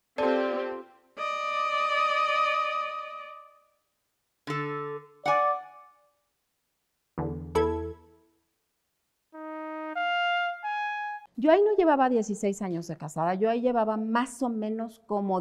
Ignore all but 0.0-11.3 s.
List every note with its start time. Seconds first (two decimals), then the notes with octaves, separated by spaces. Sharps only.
0.18 C4 F4 G4 A4 D5
1.18 D5 D#5
4.47 D3 A4
5.26 D5 F#5 G#5
7.18 E2 D3
7.55 E2 E4 A4 G#6
9.34 D#4
9.96 F5
10.64 G#5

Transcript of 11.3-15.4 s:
Yo ahí no llevaba 16 años de casada, yo ahí llevaba más o menos como